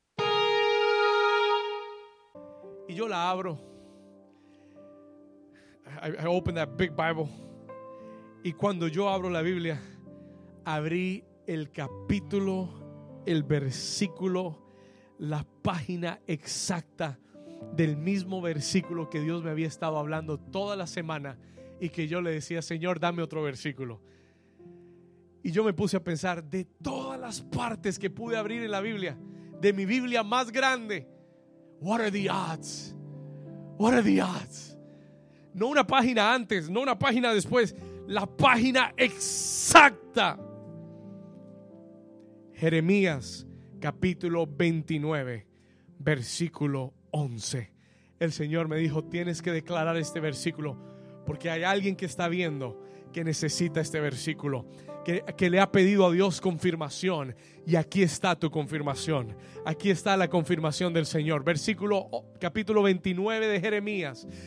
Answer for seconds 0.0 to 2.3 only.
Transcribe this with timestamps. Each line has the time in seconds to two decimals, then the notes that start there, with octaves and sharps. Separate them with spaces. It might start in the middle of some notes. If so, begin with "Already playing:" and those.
0.19 G#4 A#4